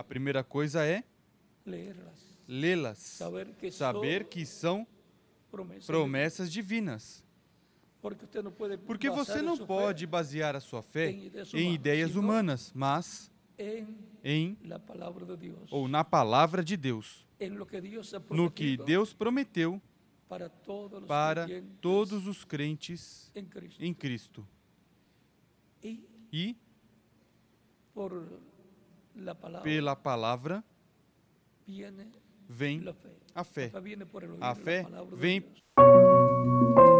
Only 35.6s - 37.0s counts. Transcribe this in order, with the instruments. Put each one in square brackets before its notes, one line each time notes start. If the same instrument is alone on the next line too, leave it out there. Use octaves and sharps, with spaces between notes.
[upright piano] B2 C#5 C#6
F#3
B2
B2
B2
A#3
E3 C5 C6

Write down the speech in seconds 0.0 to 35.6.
primeira coisa é lê-las, saber que são promessas divinas. Porque você não pode basear a sua fé em ideias humanas, mas em ou na palavra de Deus, no que Deus prometeu para todos os crentes em Cristo. E pela palavra vem a fé. A fé vem